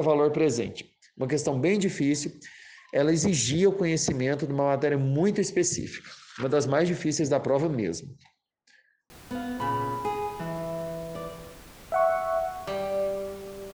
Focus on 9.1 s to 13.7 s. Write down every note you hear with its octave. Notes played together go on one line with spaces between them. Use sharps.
B3 F5
A#2 C#3 B5
G#4
E3
D5
E5 F#5 C#6
G3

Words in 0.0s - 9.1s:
valor presente. Uma questão bem difícil, ela exigia o conhecimento de uma matéria muito específica, uma das mais difíceis da prova mesmo.